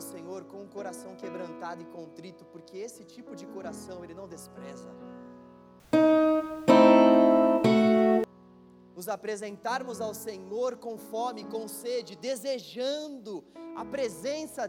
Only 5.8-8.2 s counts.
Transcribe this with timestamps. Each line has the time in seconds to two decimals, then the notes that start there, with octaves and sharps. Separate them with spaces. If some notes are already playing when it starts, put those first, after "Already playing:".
5.93 D#4
6.68 A3 C4 D#4 E4
7.64 A3 F#4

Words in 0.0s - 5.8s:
Senhor com um coração quebrantado e contrito, porque esse tipo de coração Ele não despreza